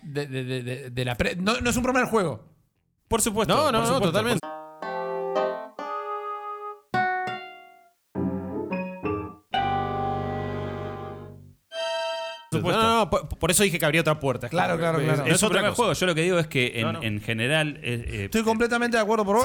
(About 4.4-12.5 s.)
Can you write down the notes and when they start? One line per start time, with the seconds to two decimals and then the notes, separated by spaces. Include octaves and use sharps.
4.43 D#3
4.82 F3 A3 G4
5.36 A3 C4 D#5
5.79 D4 G#4
6.94 F#4
7.27 F5
8.15 F#2 C3 E3 G3
8.52 G#3 D#4 F4 A4
8.70 F#3 C#5 A#5 D#7
9.03 F1 G#2 G#4 A4 D6 E7
9.54 G1 D2 A#2 G#3 G4 F#5 G5
11.73 E5 A#5 E6 G6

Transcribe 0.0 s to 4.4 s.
De, de- de- de- de la pre- no, no es un problema del juego. Por supuesto. No, no, por no, supuesto, totalmente.